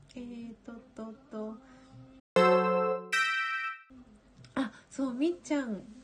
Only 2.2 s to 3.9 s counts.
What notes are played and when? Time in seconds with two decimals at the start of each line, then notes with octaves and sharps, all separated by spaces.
2.36 F#3 A4 C5 E6
3.12 E6 G6 A#6 B6 D7 E7